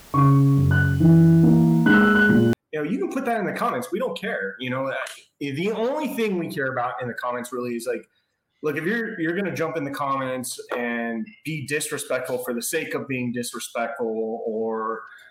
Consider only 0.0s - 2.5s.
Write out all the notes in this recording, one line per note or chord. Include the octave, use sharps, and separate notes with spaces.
C#3 C#6
F#2
F#6
E3
A#3
G#3 F#6
E6
F#6
F#6
A#2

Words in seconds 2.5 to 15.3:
you know, you can put that in the comments. We don't care. You know, the only thing we care about in the comments really is like, look, if you're you're going to jump in the comments and be disrespectful for the sake of being disrespectful, or